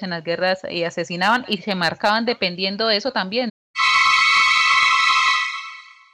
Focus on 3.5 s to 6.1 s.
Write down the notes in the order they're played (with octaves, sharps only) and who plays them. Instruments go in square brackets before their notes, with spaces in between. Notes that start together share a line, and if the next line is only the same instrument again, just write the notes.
[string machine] C6 C#6 D#6 E6 B6 C#7